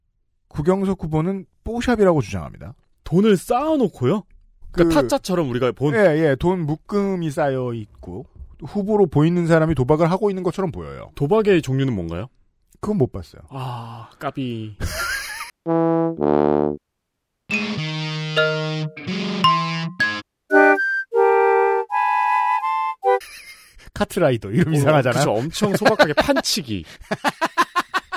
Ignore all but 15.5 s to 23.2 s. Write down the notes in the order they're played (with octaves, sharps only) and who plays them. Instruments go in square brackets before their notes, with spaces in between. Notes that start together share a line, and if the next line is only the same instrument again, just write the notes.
[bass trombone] E3
D2
[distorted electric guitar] A2 G#3 [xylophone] D#7 E7
[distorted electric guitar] D#3
[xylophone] A#4 D#5 F6
[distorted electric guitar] F#3 G#3
[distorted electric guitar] E3 [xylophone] C6
[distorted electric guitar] D#4 C5 [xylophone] G#6
[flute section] D4 G4 D#5 F#6
G6
G4 A#4 A5
G#5 A5 B5
A5 C6
G4 B4 G5